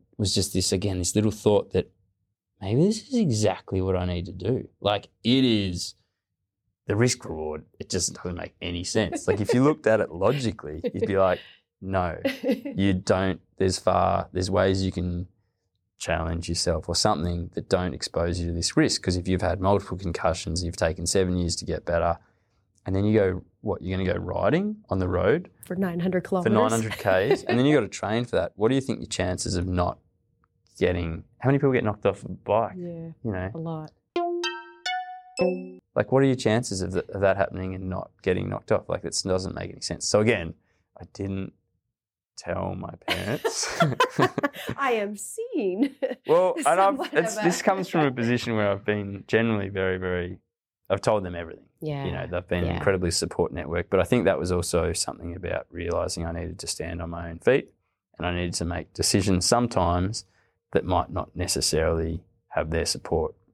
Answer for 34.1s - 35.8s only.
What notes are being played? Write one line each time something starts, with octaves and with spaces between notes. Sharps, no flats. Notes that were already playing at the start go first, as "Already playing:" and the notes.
F4
A#5 E6 G6
F#5 F#6 A6
F#3 C4 E7